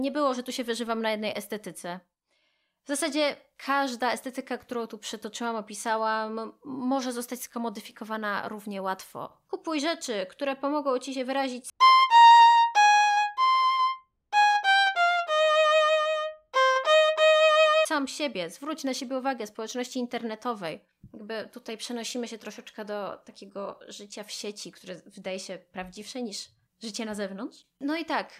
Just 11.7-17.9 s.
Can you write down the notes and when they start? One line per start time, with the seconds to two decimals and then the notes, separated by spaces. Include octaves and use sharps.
11.81 C6
12.12 A#5
12.75 G#5
13.38 C6
14.33 G#5
14.65 G5
14.97 F5
15.28 D#5
16.54 C5
16.86 D#5
17.18 D#5